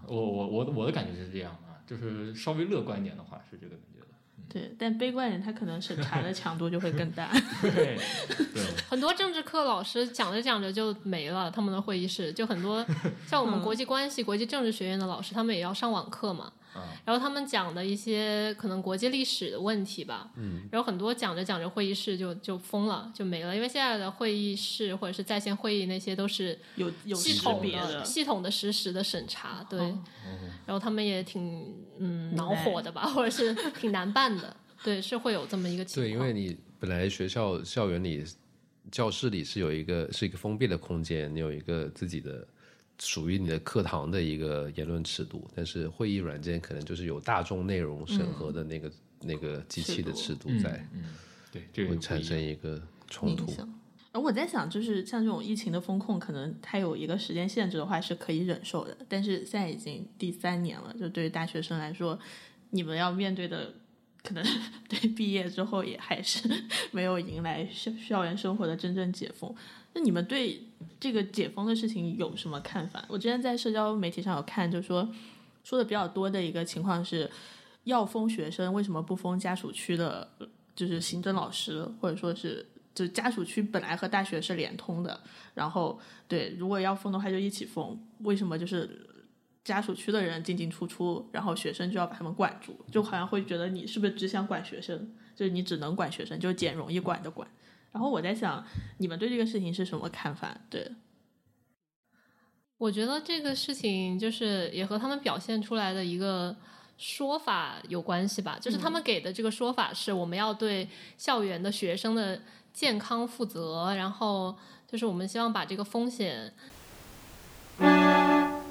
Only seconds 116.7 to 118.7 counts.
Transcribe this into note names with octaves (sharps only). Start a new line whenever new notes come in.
F#3 D4 E5 G#5 A5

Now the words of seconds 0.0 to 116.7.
我我我我的感觉是这样啊，就是稍微乐观一点的话是这个感觉的。对，但悲观人他可能审 查的强度就会更大。对 对，很多政治课老师讲着讲着就没了，他们的会议室就很多，像我们国际关系、国际政治学院的老师，他们也要上网课嘛。啊然后他们讲的一些可能国际历史的问题吧，嗯，然后很多讲着讲着会议室就就封了，就没了，因为现在的会议室或者是在线会议那些都是有有系统的、系统的实时的审查，对，哦。然后他们也挺嗯恼火的吧， 或者是挺难办的，对，是会有这么一个情况。对，因为你本来学校校园里、教室里是有一个是一个封闭的空间，你有一个自己的属于你的课堂的一个言论尺度，但是会议软件可能就是有大众内容审核的那个、那个机器的尺度在，嗯，对，这个会产生一个冲突。而我在想，就是像这种疫情的风控，可能它有一个时间限制的话是可以忍受的。但是现在已经第三年了，就对于大学生来说，你们要面对的，可能对 毕业之后也还是没有迎来校校园生活的真正解封。那你们对这个解封的事情有什么看法？我之前在社交媒体上有看，就说说的比较多的一个情况是，要封学生，为什么不封家属区的，就是行政老师，或者说是就家属区本来和大学是连通的，然后对，如果要封的话就一起封，为什么就是家属区的人进进出出，然后学生就要把他们管住，就好像会觉得你是不是只想管学生，就是你只能管学生，就是捡容易管的管。然后我在想，你们对这个事情是什么看法？对，我觉得这个事情就是也和他们表现出来的一个说法有关系吧，就是他们给的这个说法是我们要对校园的学生的健康负责，然后就是我们希望把这个风险